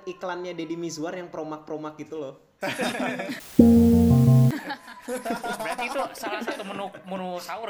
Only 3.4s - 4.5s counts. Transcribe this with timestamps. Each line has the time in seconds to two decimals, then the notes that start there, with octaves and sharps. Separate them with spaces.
3.59 F2 A#3
3.76 F2
3.93 F2
4.10 C3
4.27 C3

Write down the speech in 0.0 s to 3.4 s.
iklannya Deddy Mizwar yang promak-promak gitu loh.